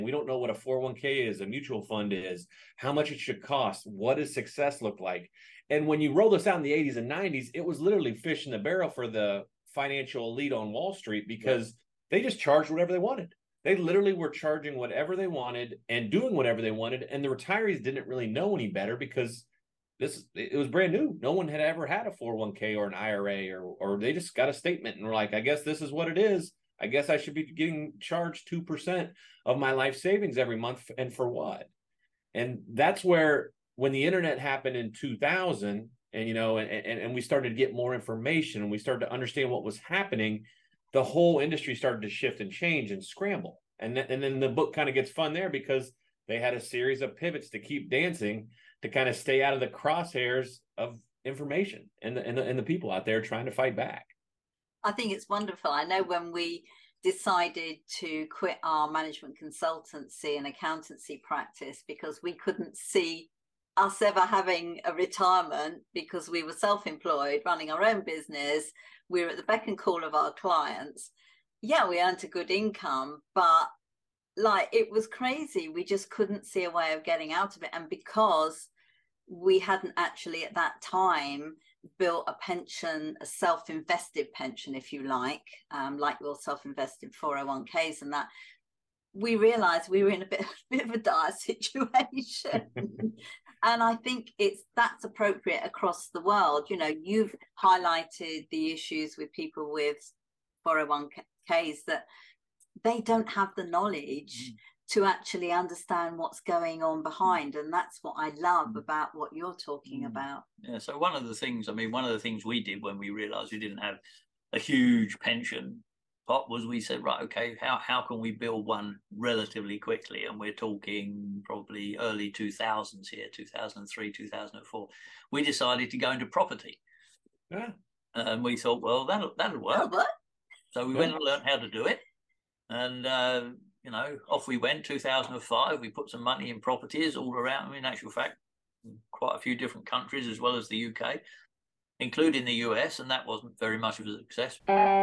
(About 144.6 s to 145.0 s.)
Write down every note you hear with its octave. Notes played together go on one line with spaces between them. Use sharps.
G3 G5
G#5
G5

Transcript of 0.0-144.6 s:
We don't know what a 401k is, a mutual fund is, how much it should cost, what does success look like. And when you roll this out in the 80s and 90s, it was literally fish in the barrel for the financial elite on Wall Street because they just charged whatever they wanted. They literally were charging whatever they wanted and doing whatever they wanted. And the retirees didn't really know any better because this it was brand new. No one had ever had a 401k or an IRA or or they just got a statement and were like, I guess this is what it is. I guess I should be getting charged 2% of my life savings every month and for what? And that's where when the internet happened in 2000 and you know and, and, and we started to get more information and we started to understand what was happening, the whole industry started to shift and change and scramble. And th- and then the book kind of gets fun there because they had a series of pivots to keep dancing to kind of stay out of the crosshairs of information and the, and the, and the people out there trying to fight back. I think it's wonderful. I know when we decided to quit our management consultancy and accountancy practice because we couldn't see us ever having a retirement because we were self-employed running our own business were at the beck and call of our clients yeah we earned a good income but like it was crazy. We just couldn't see a way of getting out of it. And because we hadn't actually at that time built a pension, a self invested pension, if you like, um, like your self invested 401ks and that, we realized we were in a bit, bit of a dire situation. and I think it's that's appropriate across the world. You know, you've highlighted the issues with people with 401ks that they don't have the knowledge mm. to actually understand what's going on behind and that's what i love mm. about what you're talking mm. about yeah so one of the things i mean one of the things we did when we realized we didn't have a huge pension pot was we said right okay how, how can we build one relatively quickly and we're talking probably early 2000s here 2003 2004 we decided to go into property yeah and we thought well that'll that'll work so we yeah. went and learned how to do it and, uh, you know, off we went, 2005. We put some money in properties all around. I in actual fact, quite a few different countries as well as the UK, including the US, and that wasn't very much of a success.